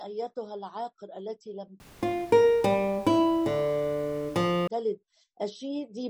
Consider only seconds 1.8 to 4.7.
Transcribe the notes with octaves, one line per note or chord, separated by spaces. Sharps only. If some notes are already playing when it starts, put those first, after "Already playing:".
F4
A#4
G3
E4
D3
F3